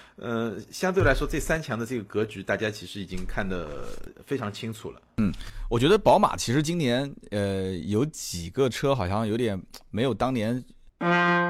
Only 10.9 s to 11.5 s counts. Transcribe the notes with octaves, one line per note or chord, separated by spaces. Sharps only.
F3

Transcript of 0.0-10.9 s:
呃，相对来说，这三强的这个格局，大家其实已经看得非常清楚了。嗯，我觉得宝马其实今年，呃，有几个车好像有点没有当年，